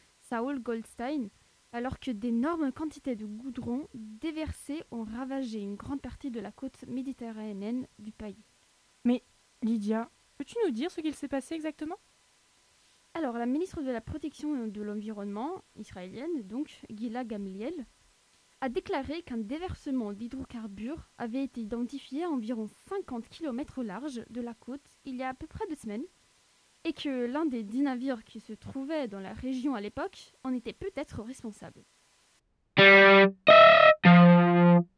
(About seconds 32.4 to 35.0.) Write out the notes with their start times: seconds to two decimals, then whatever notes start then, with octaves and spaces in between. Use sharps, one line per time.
32.79 G3
33.48 D#5 E5
34.05 F3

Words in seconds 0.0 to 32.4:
Saul Goldstein, alors que d'énormes quantités de goudron déversé ont ravagé une grande partie de la côte méditerranéenne du pays. Mais, Lydia, Peux-tu nous dire ce qu'il s'est passé exactement? Alors, la ministre de la Protection de l'Environnement israélienne, donc Gila Gamliel, a déclaré qu'un déversement d'hydrocarbures avait été identifié à environ 50 km au large de la côte il y a à peu près deux semaines, et que l'un des dix navires qui se trouvaient dans la région à l'époque en était peut-être responsable.